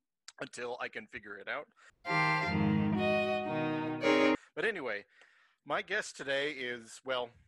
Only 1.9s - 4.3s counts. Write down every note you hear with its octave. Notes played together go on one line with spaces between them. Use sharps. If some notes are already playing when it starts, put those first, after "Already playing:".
D#3 G4 C5 F5 A5
F2 G#2 D#3
F#4 D#5
B2 D#3 D#4
C4 D#4 G#4 A#4 C#5 D5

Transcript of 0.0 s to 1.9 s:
until I can figure it out.